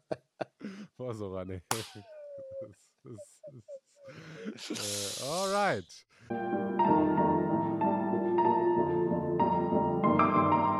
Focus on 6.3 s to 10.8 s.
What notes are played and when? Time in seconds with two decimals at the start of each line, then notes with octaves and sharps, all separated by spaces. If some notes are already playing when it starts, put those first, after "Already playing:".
Already playing: A#2 G3 G5
6.53 A#2 G3
6.79 A#5
6.85 F2 D#3 G3 A5
7.17 F2 D#3 G3 A#5
7.49 A2 G3
7.81 A2 G3 A5
8.12 A#2 F3
8.38 A#5
8.45 A#2 F3 A5
8.76 F2 D3 F3
9.08 F2 D3 F3
9.40 F2 D3 G3 A#5
9.71 F2 D3 G3
10.04 G2 D#3 G3 C6
10.19 D6
10.35 G2 D#3 G3 C6
10.52 A#5